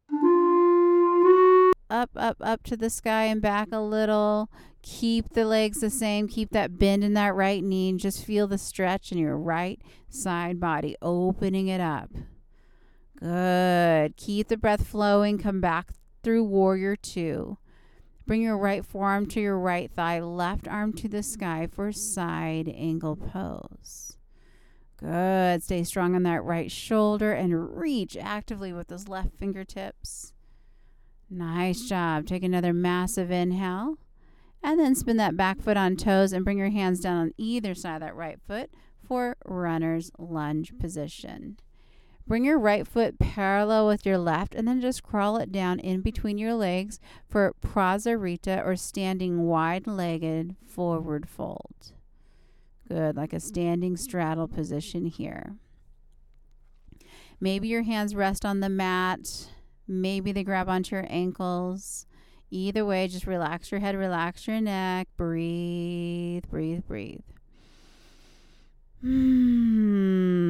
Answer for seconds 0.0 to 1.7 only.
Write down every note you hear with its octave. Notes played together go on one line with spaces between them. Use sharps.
D4
F4
F#4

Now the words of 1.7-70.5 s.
up, up, up to the sky and back a little. Keep the legs the same. Keep that bend in that right knee and just feel the stretch in your right side body, opening it up. Good. Keep the breath flowing. Come back through warrior two. Bring your right forearm to your right thigh, left arm to the sky for side angle pose. Good. Stay strong on that right shoulder and reach actively with those left fingertips. Nice job. Take another massive inhale. And then spin that back foot on toes and bring your hands down on either side of that right foot for runner's lunge position. Bring your right foot parallel with your left and then just crawl it down in between your legs for Prasarita or standing wide legged forward fold. Good, like a standing straddle position here. Maybe your hands rest on the mat. Maybe they grab onto your ankles. Either way, just relax your head, relax your neck, breathe, breathe, breathe. Hmm.